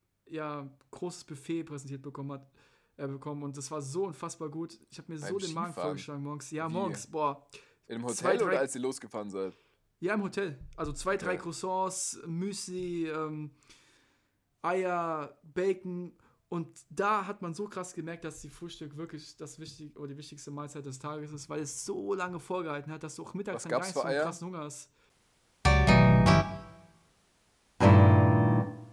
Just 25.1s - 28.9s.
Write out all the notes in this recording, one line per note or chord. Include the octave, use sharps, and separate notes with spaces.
C#2 F#3 G4 D5
G#1 B2 D#3 E3 F#3 A3 D#4
G1 E3 C#4 E4 G4
G2 A#2 D#3 G#3 A3 E4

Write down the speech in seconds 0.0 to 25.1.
ja, großes Buffet präsentiert bekommen hat. Äh, bekommen und das war so unfassbar gut. Ich habe mir Beim so den Magen Skifahren? vollgeschlagen morgens. Ja, Wie? morgens, boah. In einem Zwei, Hotel drei- oder als ihr losgefahren seid? Ja, im Hotel. Also zwei, drei Ja. Croissants, Müsli, ähm, Eier, Bacon. Und da hat man so krass gemerkt, dass die Frühstück wirklich das wichtig oder die wichtigste Mahlzeit des Tages ist, weil es so lange vorgehalten hat, dass du auch mittags dann gar nicht so krassen Hunger hast.